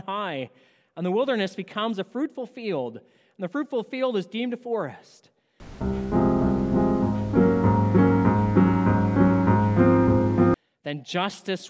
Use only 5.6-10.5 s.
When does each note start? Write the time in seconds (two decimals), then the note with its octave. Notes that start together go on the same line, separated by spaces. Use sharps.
5.81 C2
6.12 C3 F3 G#3
6.41 C2
6.72 C3 F3 G#3
7.02 G#2
7.33 F#3 A#3 C#4
7.64 G#2
7.95 F#3 A#3 C#4
8.25 G#2
8.55 F#3 C#4
8.86 G#2
9.16 F#3 C#4
9.47 G#2
9.76 F3 C4
10.07 G#2
10.38 F3 C4